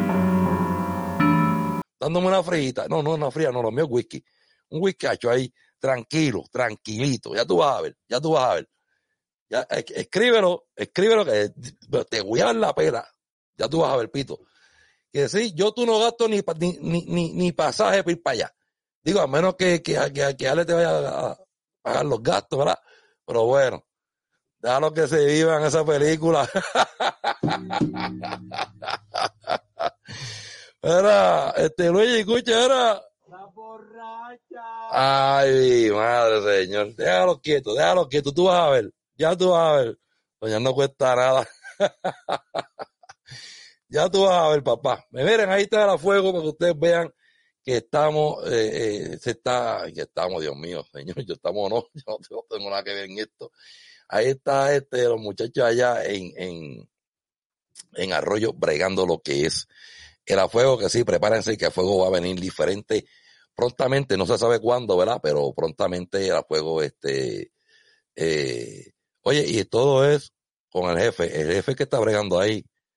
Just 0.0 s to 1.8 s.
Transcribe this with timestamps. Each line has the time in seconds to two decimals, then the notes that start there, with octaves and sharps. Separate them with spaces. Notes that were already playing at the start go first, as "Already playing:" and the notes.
Already playing: G2 F3 G#3 B3 D#4 G#4
0.09 F#2
0.46 F2
1.20 E3 A3 D4